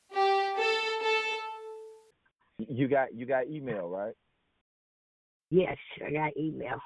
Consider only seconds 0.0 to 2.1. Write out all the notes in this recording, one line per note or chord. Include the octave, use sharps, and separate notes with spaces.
G4
A4
A4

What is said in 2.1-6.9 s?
You got you got email, right? yes, I got email.